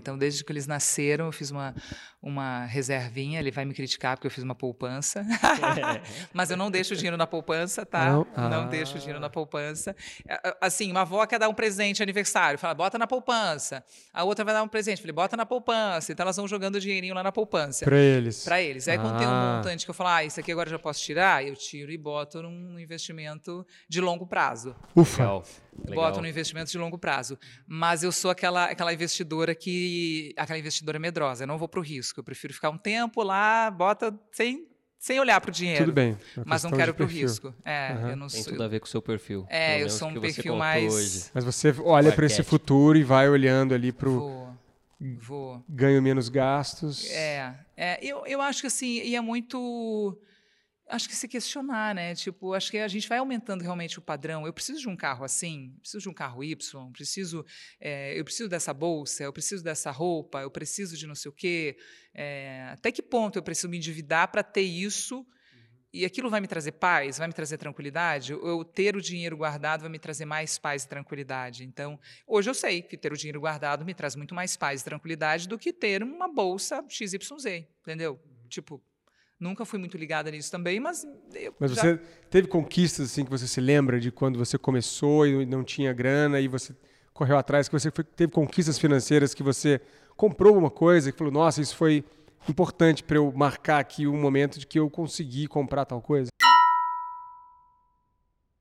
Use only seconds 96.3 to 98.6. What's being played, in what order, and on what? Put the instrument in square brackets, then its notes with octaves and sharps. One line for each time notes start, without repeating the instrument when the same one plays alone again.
[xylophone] A#5 B5 E6 F6 A#6 B6